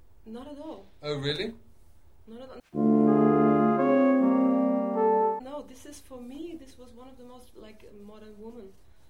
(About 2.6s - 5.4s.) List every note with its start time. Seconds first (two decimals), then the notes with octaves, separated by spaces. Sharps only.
2.75 D2 A3 F4
3.07 G#4
3.78 C4 C#5
4.22 G3 A#3
4.96 A4